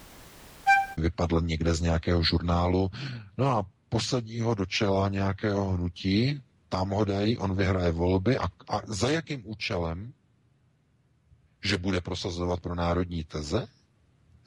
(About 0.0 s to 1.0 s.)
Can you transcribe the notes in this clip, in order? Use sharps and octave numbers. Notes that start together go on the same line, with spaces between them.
G5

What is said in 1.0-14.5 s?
vypadl někde z nějakého žurnálu. No a posadí ho do čela nějakého hnutí, tam ho dají, on vyhraje volby a, a za jakým účelem? Že bude prosazovat pro národní teze?